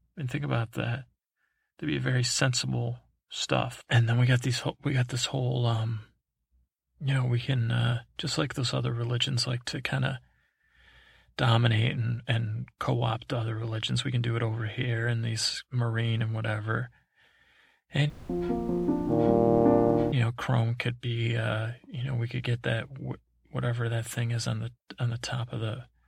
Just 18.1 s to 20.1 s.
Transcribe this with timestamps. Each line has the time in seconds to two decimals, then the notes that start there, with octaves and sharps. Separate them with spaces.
18.29 F3
18.49 A#3
18.69 F3
18.88 D4
19.07 A#2 D#3
19.27 G3
19.46 D#3
19.66 D4
19.85 D#3